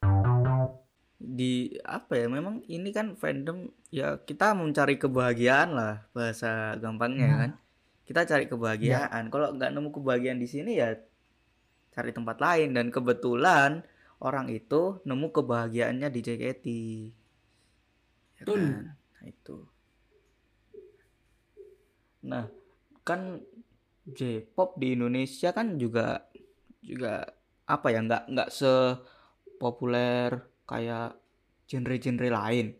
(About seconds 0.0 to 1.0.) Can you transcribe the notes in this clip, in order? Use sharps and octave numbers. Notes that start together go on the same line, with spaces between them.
G2
B2
C3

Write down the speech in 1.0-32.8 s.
di apa ya memang ini kan fandom ya kita mencari kebahagiaan lah bahasa gampangnya Nah. kan kita cari kebahagiaan kalau nggak nemu kebahagiaan di sini ya cari tempat lain dan kebetulan orang itu nemu kebahagiaannya di JKT ya Betul. kan? Nah, itu nah kan J-pop di Indonesia kan juga juga apa ya nggak nggak sepopuler kayak genre-genre lain.